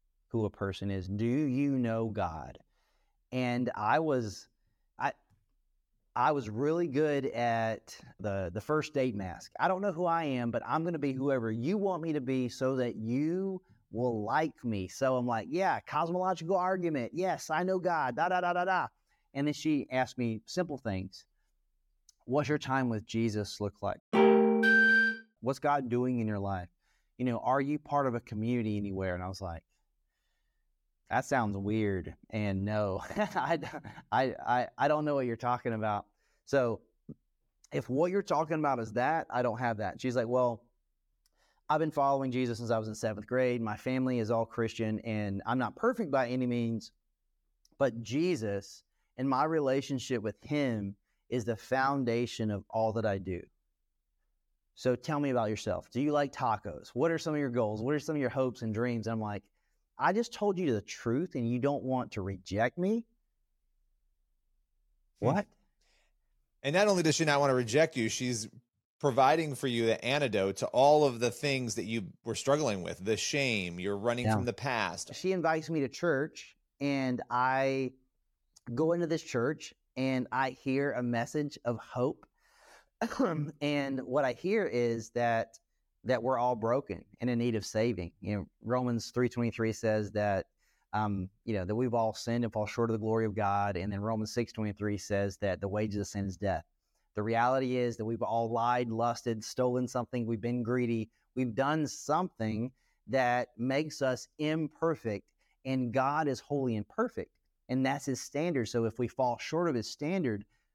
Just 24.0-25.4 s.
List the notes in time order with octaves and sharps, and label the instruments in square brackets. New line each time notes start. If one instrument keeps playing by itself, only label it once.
[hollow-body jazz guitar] A3 G4 A#4
[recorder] G6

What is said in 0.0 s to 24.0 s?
who a person is. Do you know God? And I was I I was really good at the the first date mask. I don't know who I am, but I'm going to be whoever you want me to be so that you will like me. So I'm like, yeah, cosmological argument. Yes, I know God. Da da da da da. And then she asked me simple things what's your time with Jesus look like?